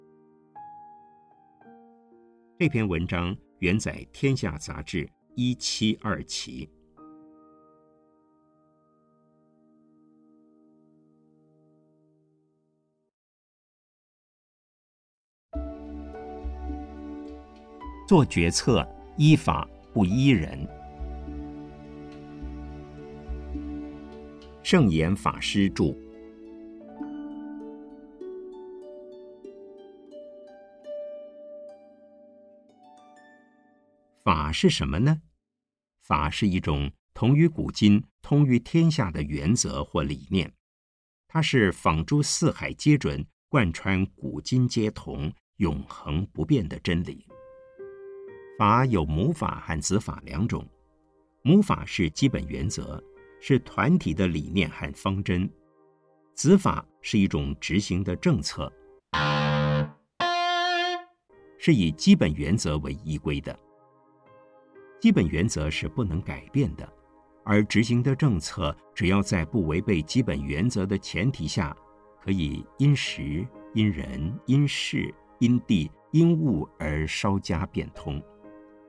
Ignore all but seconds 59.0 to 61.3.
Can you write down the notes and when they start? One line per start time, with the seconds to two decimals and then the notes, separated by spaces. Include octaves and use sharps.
59.14 D2
60.21 F4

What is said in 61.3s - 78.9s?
是以基本原则为依归的。基本原则是不能改变的，而执行的政策只要在不违背基本原则的前提下，可以因时、因人、因事、因地、因物而稍加变通。